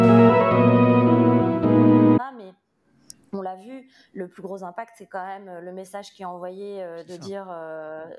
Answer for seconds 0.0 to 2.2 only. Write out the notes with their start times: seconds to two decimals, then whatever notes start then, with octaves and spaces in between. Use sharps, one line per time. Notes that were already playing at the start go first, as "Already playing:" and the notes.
Already playing: A#2 F#3 A#3 E5
0.09 G#4
0.19 A#4
0.29 B4
0.41 C#5
0.51 A#2 F#3 B3 D#5
1.07 E4
1.63 A#2 G#3 B3 D#4